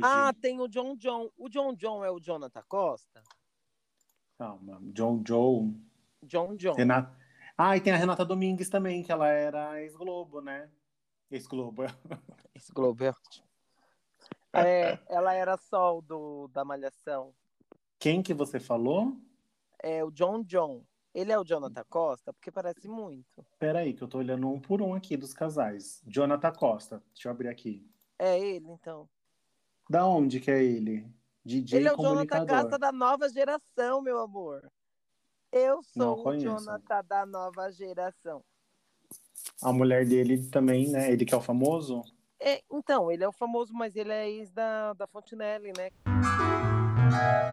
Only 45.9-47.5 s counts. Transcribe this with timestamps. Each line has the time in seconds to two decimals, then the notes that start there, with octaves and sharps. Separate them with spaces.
46.06 G2 B3
46.22 F#5 G#5 C6 D6 E6 F#6
46.39 E4 F#4 G#4
46.63 A2
46.96 B2 A#3
47.10 D#5 E5 F#5 G#5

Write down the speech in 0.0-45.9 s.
Ah, tem o John John. O John John é o Jonathan Costa? Calma, John Joe. John John. Renata. Ah, e tem a Renata Domingues também, que ela era ex-Globo, né? Ex-Globo. Esse Globo é. É, ela era sol do, da Malhação. Quem que você falou? É o John John. Ele é o Jonathan Costa? Porque parece muito. Peraí, que eu tô olhando um por um aqui dos casais. Jonathan Costa. Deixa eu abrir aqui. É ele, então. Da onde que é ele? DJ ele é o Jonathan. Costa da nova geração, meu amor. Eu sou o. Jonathan da nova geração. A mulher dele também, né? Ele que é o famoso? É, então, ele é o famoso, mas ele é ex da, da Fontinelli, né?